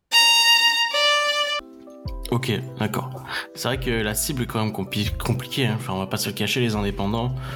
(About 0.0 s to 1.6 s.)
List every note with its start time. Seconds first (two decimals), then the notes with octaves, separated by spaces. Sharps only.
0.13 A#5
0.92 D5